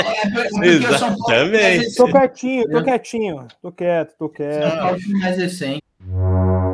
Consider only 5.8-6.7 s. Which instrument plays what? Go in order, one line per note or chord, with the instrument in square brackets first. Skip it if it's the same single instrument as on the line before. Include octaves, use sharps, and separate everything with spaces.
[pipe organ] F#2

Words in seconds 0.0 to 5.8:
É, é. Tô quietinho, tô quietinho. Tô quieto, tô quieto. É mais recente.